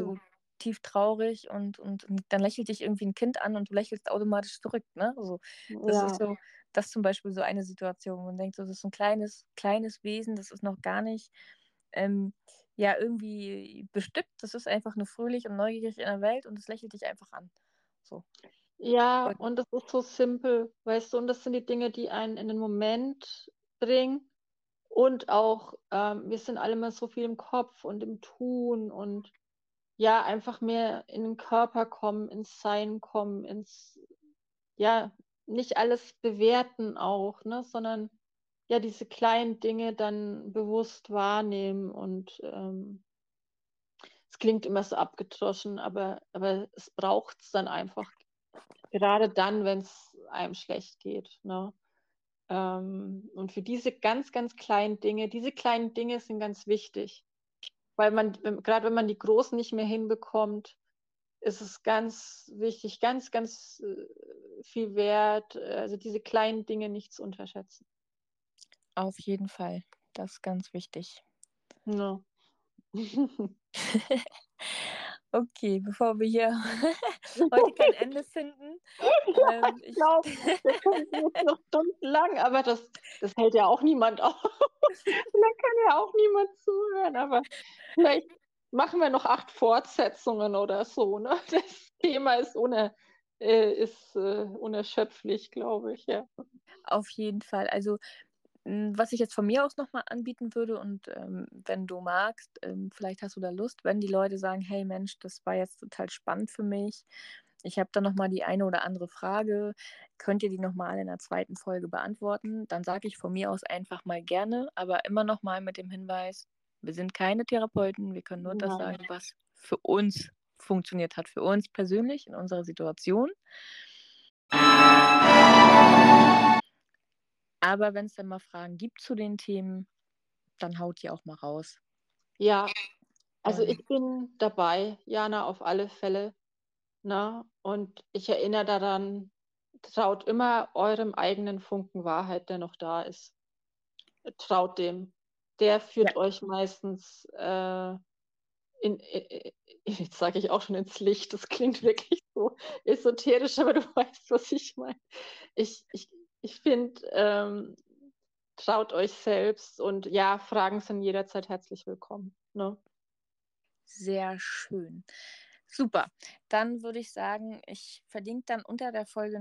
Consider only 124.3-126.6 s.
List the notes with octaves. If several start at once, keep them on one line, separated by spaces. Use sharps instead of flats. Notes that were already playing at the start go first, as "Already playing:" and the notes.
D3 C#4 E6
D2 A#2 D5 E5 B5
F#4 A5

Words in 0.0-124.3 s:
du tief traurig und, und, dann lächelt dich irgendwie ein Kind an und du lächelst automatisch zurück. Ne? Also, das ja. ist so, das ist zum Beispiel so eine Situation. Man denkt, so, das ist ein kleines, kleines Wesen, das ist noch gar nicht ähm, ja irgendwie bestückt. Das ist einfach nur fröhlich und neugierig in der Welt und es lächelt dich einfach an. So. Ja, und, und das ist so simpel, weißt du, und das sind die Dinge, die einen in den Moment bringen. Und auch, ähm, wir sind alle mal so viel im Kopf und im Tun und ja, einfach mehr in den Körper kommen, ins Sein kommen, ins, ja, nicht alles bewerten auch, ne, sondern ja, diese kleinen Dinge dann bewusst wahrnehmen und ähm, es klingt immer so abgedroschen, aber, aber es braucht es dann einfach Gerade dann, wenn es einem schlecht geht. Ne? Ähm, und für diese ganz, ganz kleinen Dinge, diese kleinen Dinge sind ganz wichtig. Weil man, gerade wenn man die großen nicht mehr hinbekommt, ist es ganz wichtig, ganz, ganz äh, viel wert, also diese kleinen Dinge nicht zu unterschätzen. Auf jeden Fall. Das ist ganz wichtig. No. Okay, bevor wir hier heute kein Ende finden. Ja, ähm, ich glaube, wir können jetzt noch stundenlang, aber das, das hält ja auch niemand auf. da kann ja auch niemand zuhören, aber vielleicht machen wir noch acht Fortsetzungen oder so. Ne? Das Thema ist, uner, äh, ist äh, unerschöpflich, glaube ich. Ja. Auf jeden Fall. Also was ich jetzt von mir aus nochmal anbieten würde und ähm, wenn du magst, ähm, vielleicht hast du da Lust, wenn die Leute sagen, hey Mensch, das war jetzt total spannend für mich, ich habe da nochmal die eine oder andere Frage, könnt ihr die nochmal in der zweiten Folge beantworten, dann sage ich von mir aus einfach mal gerne, aber immer nochmal mit dem Hinweis, wir sind keine Therapeuten, wir können nur Nein. das sagen, was für uns funktioniert hat, für uns persönlich in unserer Situation.